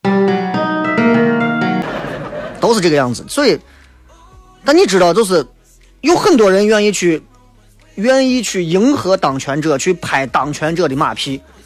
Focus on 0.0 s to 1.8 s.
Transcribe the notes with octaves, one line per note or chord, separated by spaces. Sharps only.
G3
F#3
D#4
E5
A#3
D#3
F5
F#3